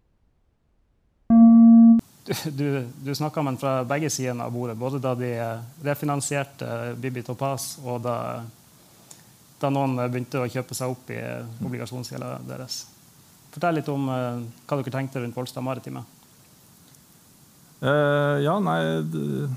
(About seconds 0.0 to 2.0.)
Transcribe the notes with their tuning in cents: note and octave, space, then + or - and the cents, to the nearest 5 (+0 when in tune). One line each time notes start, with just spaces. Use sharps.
A#3 -25